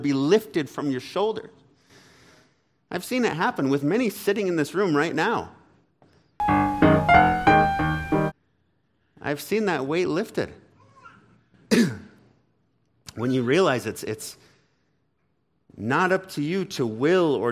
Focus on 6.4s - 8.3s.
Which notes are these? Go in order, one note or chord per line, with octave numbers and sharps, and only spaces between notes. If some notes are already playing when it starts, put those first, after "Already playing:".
Already playing: G#5
G1
F#2 D#3 G#3
F5
F1 F#5
D#2 D#3 G#3 G5
D#2
D#3 G3